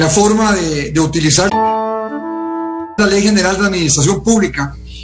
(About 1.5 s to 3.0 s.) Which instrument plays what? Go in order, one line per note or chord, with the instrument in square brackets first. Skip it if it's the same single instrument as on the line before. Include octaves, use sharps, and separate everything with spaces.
[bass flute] A3 [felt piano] A5
[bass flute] D4
E4